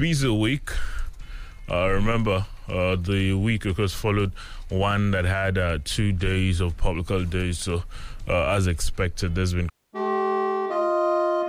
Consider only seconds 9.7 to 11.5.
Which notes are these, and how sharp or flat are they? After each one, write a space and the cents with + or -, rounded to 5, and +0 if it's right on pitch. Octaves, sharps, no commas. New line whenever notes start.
A3 -45 G4 -30
F4 +0 D#5 +0